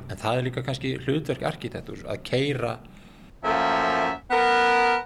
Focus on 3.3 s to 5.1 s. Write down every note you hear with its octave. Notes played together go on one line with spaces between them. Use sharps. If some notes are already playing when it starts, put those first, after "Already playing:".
F#2 F3 A3 A#3 E5
B3 A#4